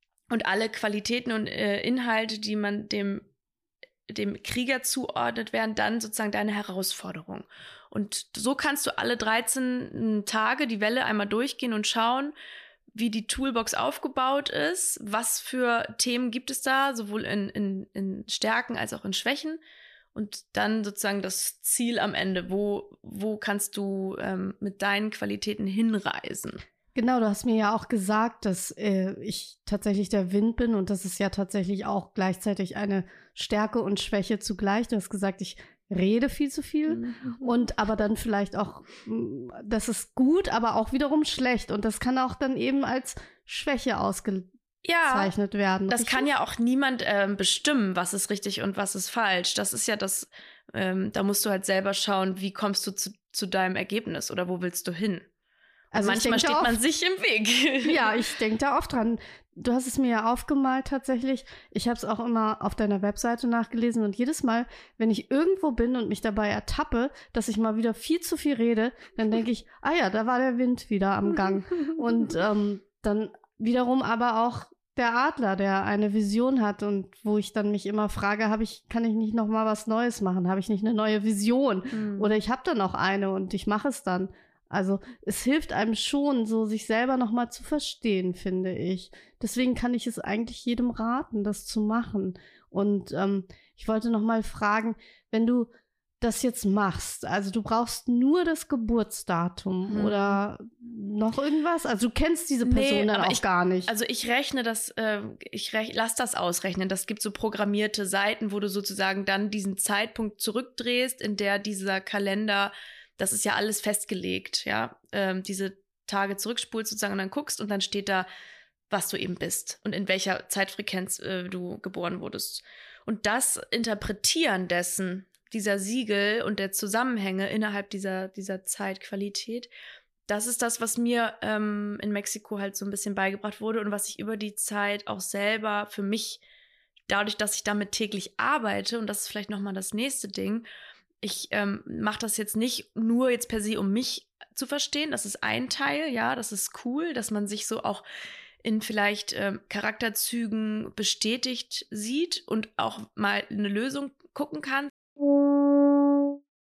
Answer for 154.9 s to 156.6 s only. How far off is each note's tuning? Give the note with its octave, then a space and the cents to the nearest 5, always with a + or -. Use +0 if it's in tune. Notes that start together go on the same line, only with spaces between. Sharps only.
C#4 +40